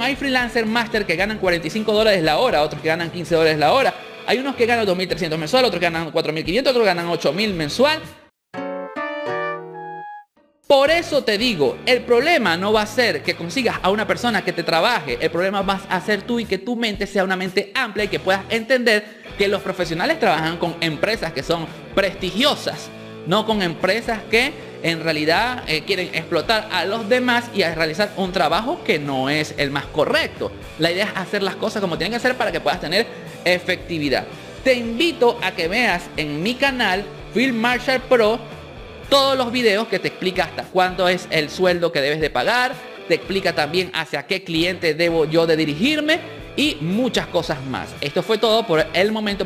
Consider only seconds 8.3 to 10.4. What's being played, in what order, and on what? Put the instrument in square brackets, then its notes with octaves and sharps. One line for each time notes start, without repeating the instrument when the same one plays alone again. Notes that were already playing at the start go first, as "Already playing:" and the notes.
[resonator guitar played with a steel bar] F#3 C#4 [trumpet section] A4 C5
[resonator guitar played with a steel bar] D4 D#4 E5 [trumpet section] D5
[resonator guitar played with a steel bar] E3 F#4 A#4
[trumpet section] G#5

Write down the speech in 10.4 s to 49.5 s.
Por eso te digo, el problema no va a ser que consigas a una persona que te trabaje, el problema va a ser tú y que tu mente sea una mente amplia y que puedas entender que los profesionales trabajan con empresas que son prestigiosas, no con empresas que en realidad eh, quieren explotar a los demás y a realizar un trabajo que no es el más correcto. La idea es hacer las cosas como tienen que ser para que puedas tener efectividad. Te invito a que veas en mi canal Film Marshall Pro todos los videos que te explica hasta cuánto es el sueldo que debes de pagar, te explica también hacia qué cliente debo yo de dirigirme y muchas cosas más. Esto fue todo por el momento.